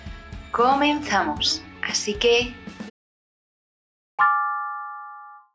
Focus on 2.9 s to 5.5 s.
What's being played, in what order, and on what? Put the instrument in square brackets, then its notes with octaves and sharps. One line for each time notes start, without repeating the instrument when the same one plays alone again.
[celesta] G#5 C6 D6 F6 A6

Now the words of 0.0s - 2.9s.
comenzamos. Así que,